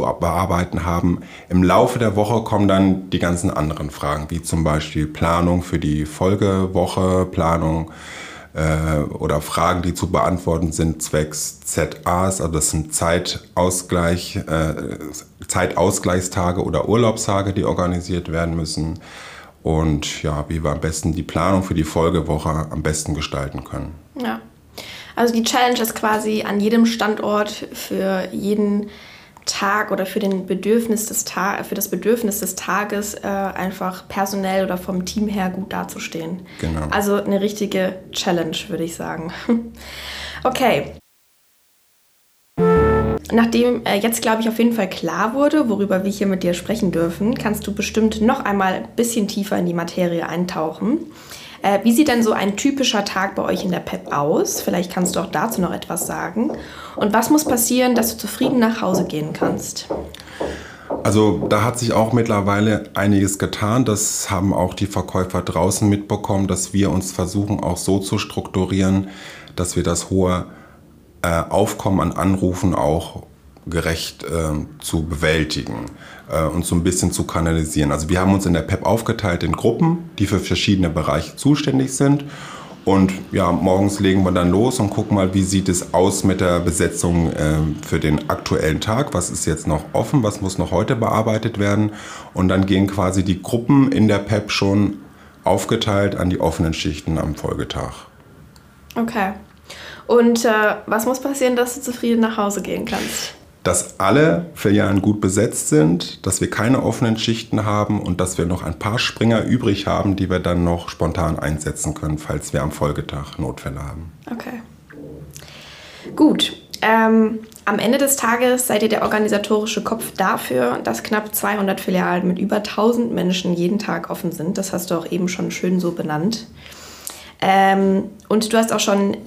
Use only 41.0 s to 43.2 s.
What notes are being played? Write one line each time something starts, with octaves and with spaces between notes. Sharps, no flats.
F3 A4
D2 A2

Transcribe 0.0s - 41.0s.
bearbeiten haben. Im Laufe der Woche kommen dann die ganzen anderen Fragen, wie zum Beispiel Planung für die Folgewoche, Planung äh, oder Fragen, die zu beantworten sind zwecks ZAs, also das sind Zeitausgleich, äh, Zeitausgleichstage oder Urlaubstage, die organisiert werden müssen und ja, wie wir am besten die Planung für die Folgewoche am besten gestalten können. Ja. Also die Challenge ist quasi an jedem Standort für jeden Tag oder für, den Bedürfnis des Ta für das Bedürfnis des Tages äh, einfach personell oder vom Team her gut dazustehen. Genau. Also eine richtige Challenge, würde ich sagen. Okay,